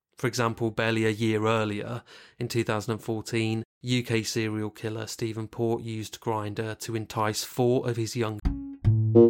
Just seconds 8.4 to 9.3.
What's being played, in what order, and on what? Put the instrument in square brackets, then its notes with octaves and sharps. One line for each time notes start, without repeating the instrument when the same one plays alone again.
[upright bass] C#4
A2
[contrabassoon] A#2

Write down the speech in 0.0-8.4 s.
For example, barely a year earlier, in 2014, UK serial killer Stephen Port used Grindr to entice four of his young